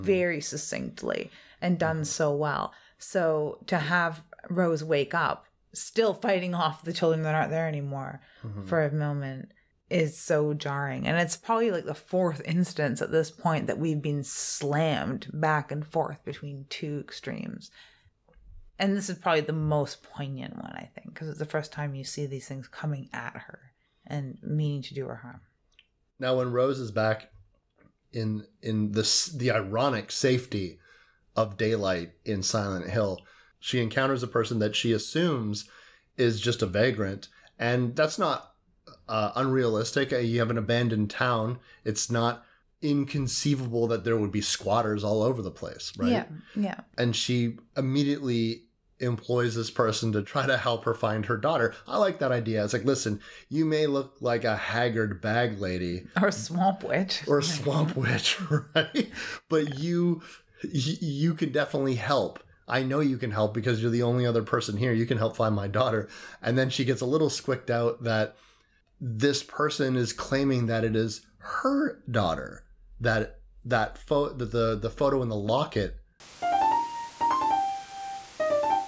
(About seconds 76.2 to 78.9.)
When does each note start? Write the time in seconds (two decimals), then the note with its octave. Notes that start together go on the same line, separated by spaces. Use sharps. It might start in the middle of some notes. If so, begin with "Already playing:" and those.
76.42 F5
76.52 G5
76.61 A5
76.71 A#5
77.21 A#5
77.31 C6
77.41 A5
77.51 G5
78.40 D#5
78.50 D5
78.63 A5
78.70 G5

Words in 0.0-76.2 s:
very succinctly and done mm-hmm. so well. So to have Rose wake up, still fighting off the children that aren't there anymore for a moment is so jarring. And it's probably like the fourth instance at this point that we've been slammed back and forth between two extremes and this is probably the most poignant one i think because it's the first time you see these things coming at her and meaning to do her harm Now, when Rose is back in in this the ironic safety of daylight in Silent Hill, she encounters a person that she assumes is just a vagrant, and that's not uh, unrealistic. Uh, You have an abandoned town; it's not inconceivable that there would be squatters all over the place, right? yeah yeah and she immediately employs this person to try to help her find her daughter. I like that idea. It's like, listen, you may look like a haggard bag lady or swamp witch or a swamp witch, right? But you, you can definitely help. I know you can help because you're the only other person here. You can help find my daughter. And then she gets a little squicked out that this person is claiming that it is her daughter that that photo that the the photo in the locket